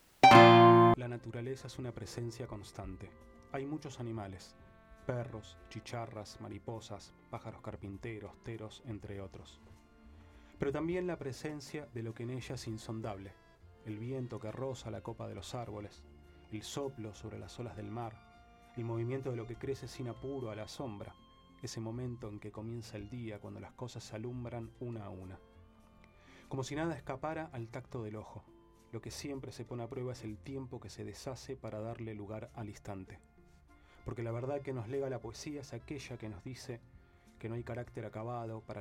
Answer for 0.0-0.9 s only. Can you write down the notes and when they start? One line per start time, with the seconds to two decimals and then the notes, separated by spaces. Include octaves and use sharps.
0.23 G5
0.31 A#2 F3 F4